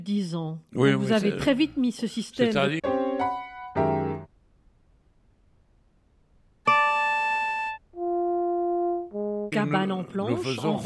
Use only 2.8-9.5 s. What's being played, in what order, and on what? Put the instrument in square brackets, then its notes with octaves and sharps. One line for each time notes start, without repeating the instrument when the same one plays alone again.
[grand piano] C4 C#4 G4 C5 C#5
F#5 B5
F#2 D#3 G#3 G4 A#4 E5
[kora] D5 [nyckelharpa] A5
[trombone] F4
G#3